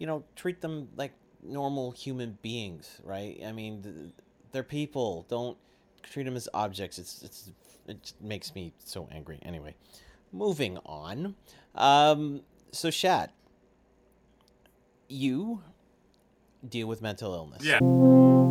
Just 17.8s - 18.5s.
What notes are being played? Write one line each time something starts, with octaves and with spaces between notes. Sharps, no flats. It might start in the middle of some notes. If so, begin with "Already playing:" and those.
Already playing: C3 F3
C4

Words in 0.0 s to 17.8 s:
you know treat them like normal human beings right? I mean they're people. Don't treat them as objects. It's it's it makes me so angry. Anyway moving on. Um so shad you deal with mental illness. Yeah.